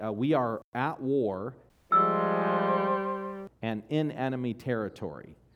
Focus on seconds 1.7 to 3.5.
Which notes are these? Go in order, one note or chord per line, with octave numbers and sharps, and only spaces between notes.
F3 G3 G#3 C5 E6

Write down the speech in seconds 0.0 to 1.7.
uh, we are at war